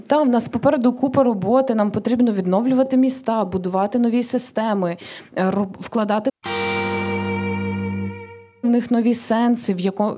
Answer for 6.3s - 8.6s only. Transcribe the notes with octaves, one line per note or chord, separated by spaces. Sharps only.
G2 F4 A#4 G5